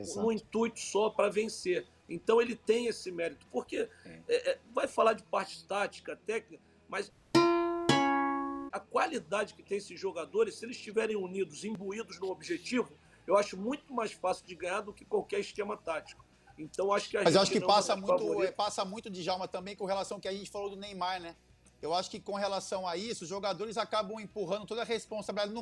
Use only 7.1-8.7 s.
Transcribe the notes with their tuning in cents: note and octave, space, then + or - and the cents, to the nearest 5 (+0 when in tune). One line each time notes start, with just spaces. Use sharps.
F4 -35 A#5 +0
C#4 +0 C#5 +0 B5 +0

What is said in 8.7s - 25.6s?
a qualidade que tem esses jogadores, se eles estiverem unidos, imbuídos no objetivo, eu acho muito mais fácil de ganhar do que qualquer esquema tático. Então acho que a Mas eu acho que passa é muito, é, passa muito de Jalma também com relação ao que a gente falou do Neymar, né? Eu acho que com relação a isso, os jogadores acabam empurrando toda a responsabilidade no